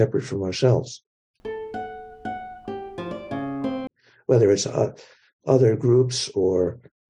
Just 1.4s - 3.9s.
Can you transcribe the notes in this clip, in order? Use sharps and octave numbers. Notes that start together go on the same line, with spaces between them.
A4
F#5
F#5
G4
F3
D5
C#3
C4